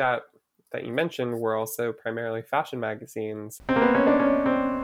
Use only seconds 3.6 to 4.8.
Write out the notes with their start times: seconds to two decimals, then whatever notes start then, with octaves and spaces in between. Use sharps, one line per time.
3.69 C4
3.76 A#3
3.82 B3
3.95 C#4
4.07 D4
4.20 C#4
4.46 C4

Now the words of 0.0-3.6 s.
at that you mentioned were also primarily fashion magazines